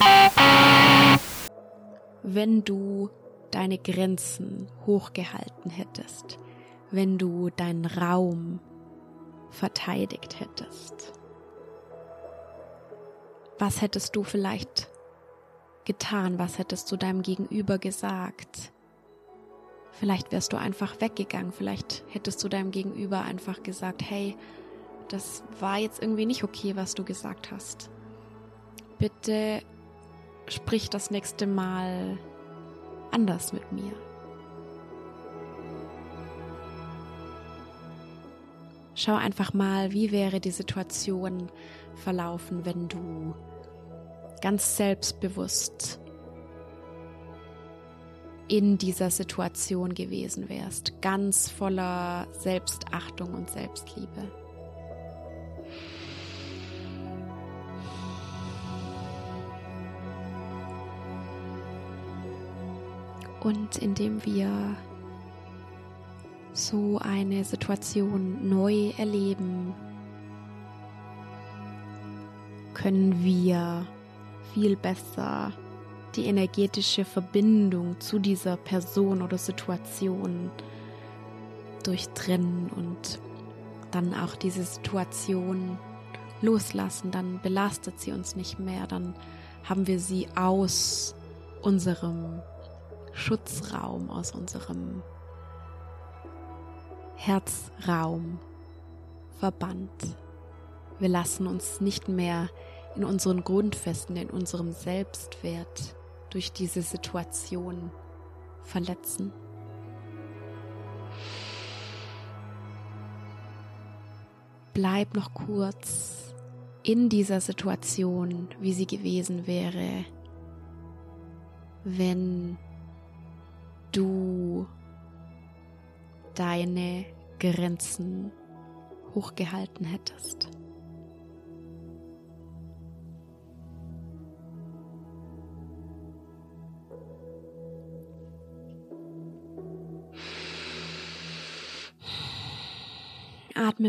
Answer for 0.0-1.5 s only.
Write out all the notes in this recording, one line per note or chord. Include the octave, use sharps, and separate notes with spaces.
G#3 G4
C2 C#4